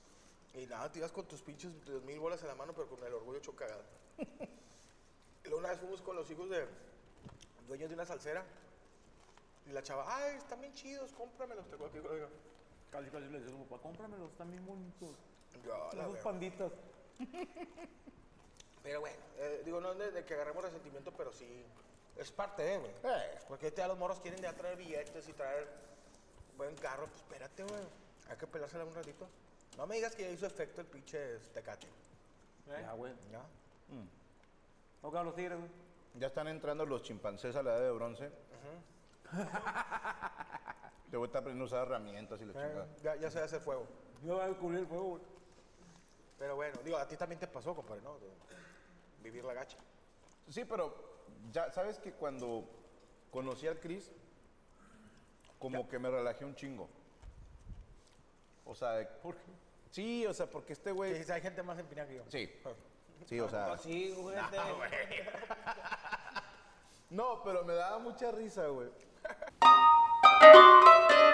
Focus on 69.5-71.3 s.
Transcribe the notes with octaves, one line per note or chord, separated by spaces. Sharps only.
A#5 D#6
G5 D#6
D4 D#4
F#4 C6 D6
E5 D#6
D4 D#5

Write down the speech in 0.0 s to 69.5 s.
Y nada, te ibas con tus pinches dos mil bolas en la mano, pero con el orgullo hecho cagada. luego una vez fuimos con los hijos de dueños de una salsera. Y la chava, ay, están bien chidos, cómpramelos. ¿Te acuerdas que? Oiga, Casi, casi le decía a su papá, cómpramelos, están bien bonitos. yo, la Esos panditas. Pero bueno, eh, digo, no de, de que agarremos resentimiento, pero sí. Es parte de, güey. Eh. Porque te a los morros quieren ya traer billetes y traer buen carro. Pues espérate, güey. Hay que pelársela un ratito. No me digas que ya hizo efecto el pinche tecate. Ya, güey. ¿Ya? ¿No quedan los tigres, güey? Ya están entrando los chimpancés a la edad de bronce. Te voy a estar aprendiendo a usar herramientas y la chingada. Eh, ya, ya se hace fuego. Yo voy a descubrir el fuego, güey. Pero bueno, digo, a ti también te pasó, compadre, ¿no? De vivir la gacha. Sí, pero ya sabes que cuando conocí al Chris, como que me relajé un chingo. O sea, ¿por qué? Sí, o sea, porque este güey. Sí, hay gente más empinada que yo. Sí. Sí, o sea. Sí, güey. No, pero me daba mucha risa, güey.